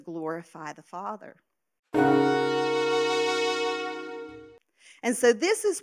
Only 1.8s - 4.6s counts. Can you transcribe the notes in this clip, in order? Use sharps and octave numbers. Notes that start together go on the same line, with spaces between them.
C#3 D#4 F#4 A#4 F#5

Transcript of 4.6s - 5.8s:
And so, this is